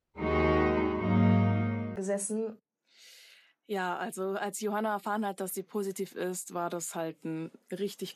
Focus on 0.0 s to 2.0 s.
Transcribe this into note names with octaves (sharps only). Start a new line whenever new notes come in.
D#2 D#3 G#3 D#4 F#4
G#2 F#3 A#3 D#4